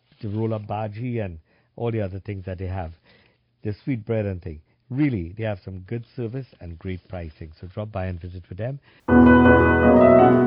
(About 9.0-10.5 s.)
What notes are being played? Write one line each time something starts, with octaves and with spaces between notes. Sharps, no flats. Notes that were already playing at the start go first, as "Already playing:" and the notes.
E2 B2 G#3 B3 B4
B4
E2 B2 G#3 B4
B2 F#3 A#3 D#5
D#5
E5
B2 G#3 B3 F#5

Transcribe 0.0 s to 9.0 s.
the roll up bhaji and all the other things that they have, the sweet bread and thing. Really, they have some good service and great pricing. So drop by and visit with them.